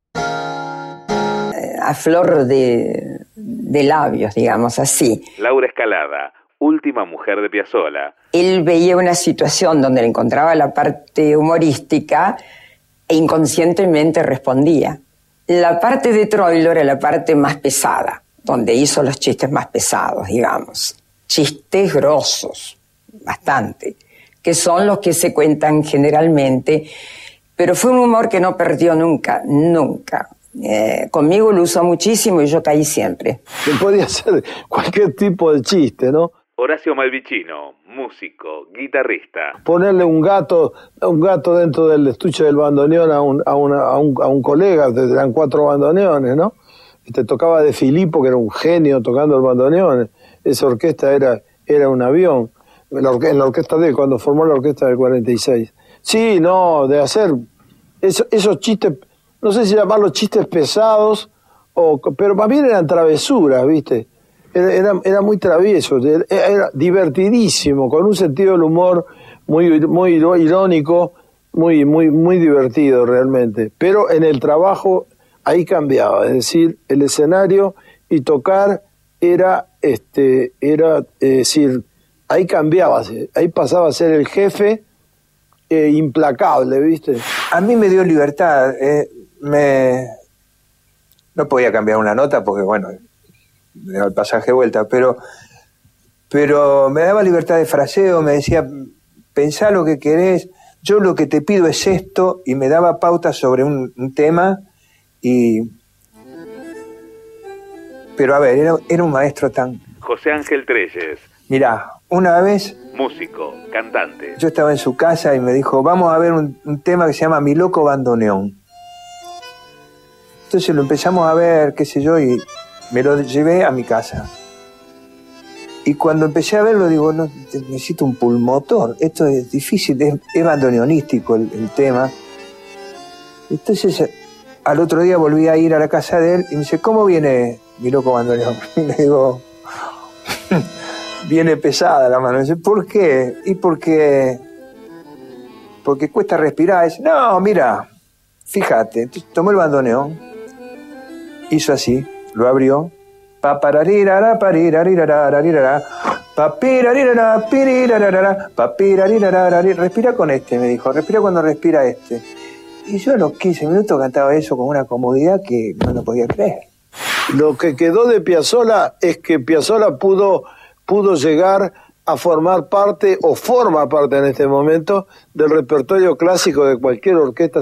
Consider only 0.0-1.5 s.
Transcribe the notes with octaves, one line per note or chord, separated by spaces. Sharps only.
D#3 C#4 F4 G#4
G#2 D#3 C#4 F4 G#4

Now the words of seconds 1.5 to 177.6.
flor de, de labios, digamos así. Laura Escalada última mujer de Piazzolla. Él veía una situación donde le encontraba la parte humorística e inconscientemente respondía. La parte de Troilo era la parte más pesada, donde hizo los chistes más pesados, digamos. Chistes grosos, bastante, que son los que se cuentan generalmente, pero fue un humor que no perdió nunca, nunca. Eh, conmigo lo usó muchísimo y yo caí siempre. Que podía ser cualquier tipo de chiste, ¿no? Horacio Malvicino, músico, guitarrista. Ponerle un gato, un gato dentro del estuche del bandoneón a un, a, a un, a un colega, eran cuatro bandoneones, ¿no? Y te tocaba de Filipo, que era un genio tocando el bandoneón. Esa orquesta era, era un avión. En la, orquesta de cuando formó la orquesta del 46. Sí, no, de hacer esos chistes, no sé si llamarlos chistes pesados, o, pero más bien eran travesuras, ¿viste? Era, era, muy travieso, era divertidísimo, con un sentido del humor muy, muy irónico, muy, muy, muy divertido realmente. Pero en el trabajo ahí cambiaba, es decir, el escenario y tocar era, este, era, es decir, ahí cambiaba, ahí pasaba a ser el jefe eh, implacable, ¿viste? A mí me dio libertad, eh, me... No podía cambiar una nota porque, bueno, me daba el pasaje de vuelta, pero, pero me daba libertad de fraseo, me decía, pensá lo que querés, yo lo que te pido es esto, y me daba pautas sobre un, un tema, y... Pero a ver, era, era un maestro tan... José Ángel Treyes. Mirá, una vez músico, cantante. Yo estaba en su casa y me dijo, vamos a ver un, tema que se llama Mi Loco Bandoneón. Entonces lo empezamos a ver, qué sé yo, y me lo llevé a mi casa. Y cuando empecé a verlo, digo, no, necesito un pulmotor. Esto es difícil, es, bandoneonístico el, tema. Entonces, al otro día volví a ir a la casa de él y me dice, ¿cómo viene mi loco bandoneón? Y le digo, viene pesada la mano. Dice, ¿por qué? Y porque, porque cuesta respirar. Dice, no, mira, fíjate. Entonces tomó el bandoneón, hizo así, lo abrió. Papararirara, Respira con este, me dijo. Respira cuando respira este. Y yo a los 15 minutos cantaba eso con una comodidad que no lo podía creer. Lo que quedó de Piazzola es que Piazzola pudo pudo llegar a formar parte o forma parte en este momento del repertorio clásico de cualquier orquesta